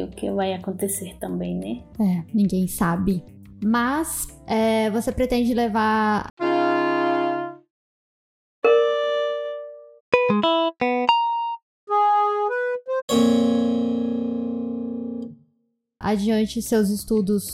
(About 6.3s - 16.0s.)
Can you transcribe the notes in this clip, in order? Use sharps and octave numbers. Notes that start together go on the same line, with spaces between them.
C#3 D#4 F4
A#4 D5
B4
G#3
E4
B3
A#5
G#4
B4
C5
F2 A#2 C#5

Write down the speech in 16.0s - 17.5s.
adiante seus estudos